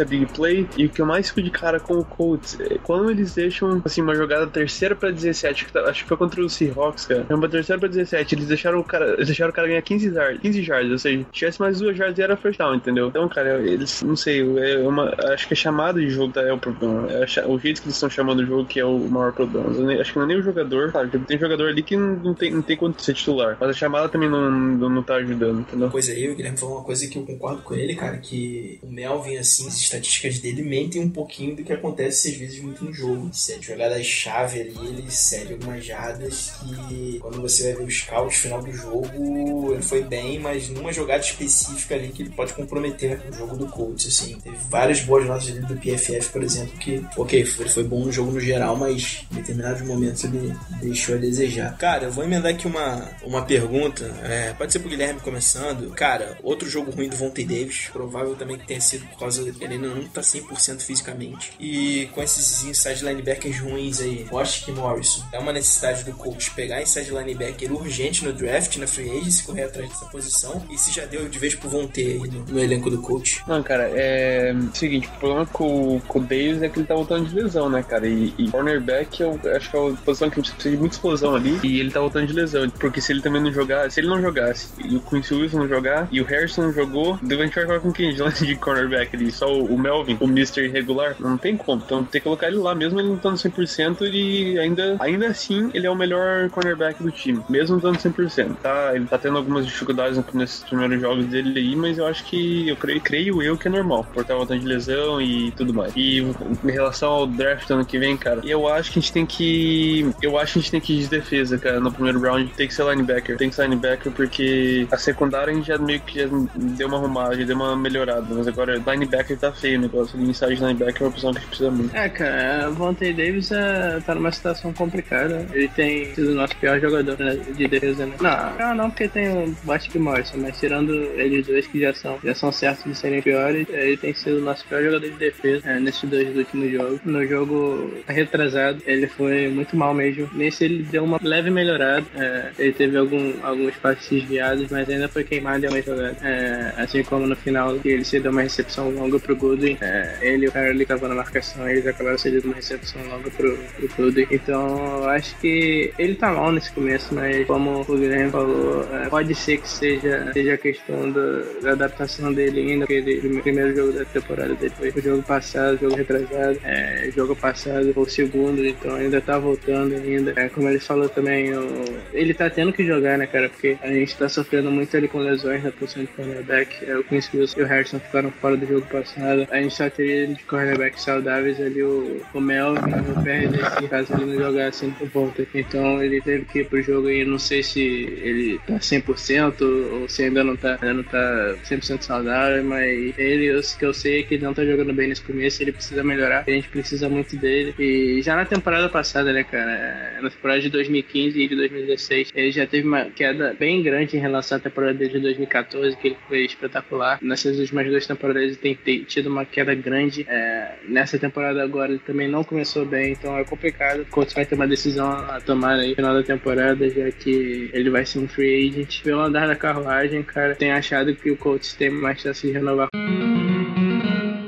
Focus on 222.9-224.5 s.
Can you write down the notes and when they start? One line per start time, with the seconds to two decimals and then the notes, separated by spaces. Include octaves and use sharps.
222.94 G#3
223.07 F#3
223.21 A#3
223.35 F3
223.49 F#3
223.76 F#3
223.90 A#3
224.00 A#3
224.04 G#3